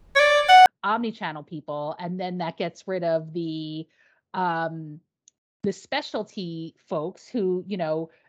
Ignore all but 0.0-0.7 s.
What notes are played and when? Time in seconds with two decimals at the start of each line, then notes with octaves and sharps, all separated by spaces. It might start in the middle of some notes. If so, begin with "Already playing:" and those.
0.16 C#5
0.20 D5
0.49 F#5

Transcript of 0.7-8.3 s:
omni-channel people and then that gets rid of the um the specialty folks who you know